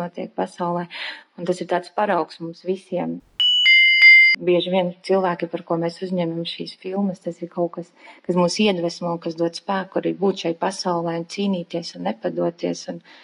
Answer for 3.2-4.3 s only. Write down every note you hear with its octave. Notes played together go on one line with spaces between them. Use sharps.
F#7
C7
C7